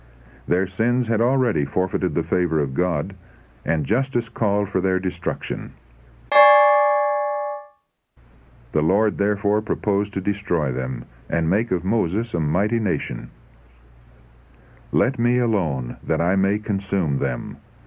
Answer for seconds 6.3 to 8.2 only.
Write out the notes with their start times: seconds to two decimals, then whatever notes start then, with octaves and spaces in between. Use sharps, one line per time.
6.32 D5 G#5 C#6 D6 A6 C7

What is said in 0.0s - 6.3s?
Their sins had already forfeited the favor of God, and justice called for their destruction.